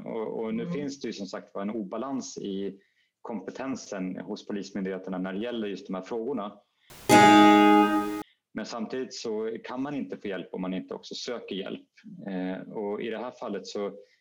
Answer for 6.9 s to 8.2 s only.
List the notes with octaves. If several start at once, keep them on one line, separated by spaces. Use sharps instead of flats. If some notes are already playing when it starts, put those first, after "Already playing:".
G#3 D#4 G#4